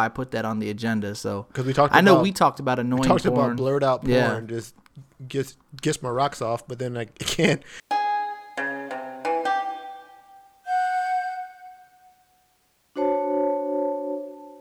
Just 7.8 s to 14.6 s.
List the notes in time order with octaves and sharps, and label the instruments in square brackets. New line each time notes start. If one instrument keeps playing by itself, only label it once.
[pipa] G#4
C#3
C3
E3
G4
[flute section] F#5 G6
[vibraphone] D4 F#4 C5 C#5 A5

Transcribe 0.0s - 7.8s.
I put that on the agenda. So because we talked I know we talked about annoying. Talked porn. about blurred out porn, Yeah. just gets gets my rocks off, but then I can't